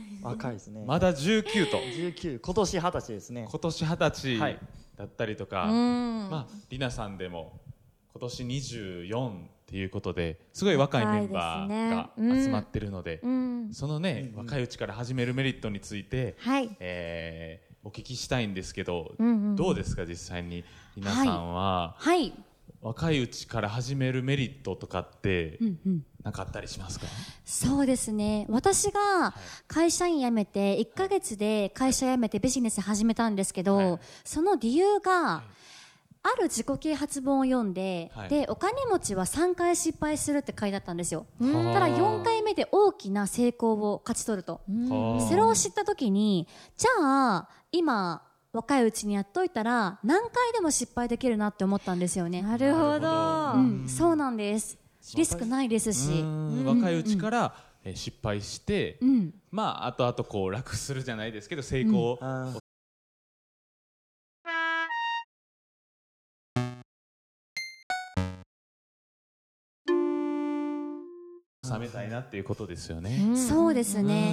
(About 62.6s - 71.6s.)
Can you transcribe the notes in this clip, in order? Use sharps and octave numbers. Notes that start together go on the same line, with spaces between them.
E4
A#5
B2
C7
F#5
F#2
D4 F4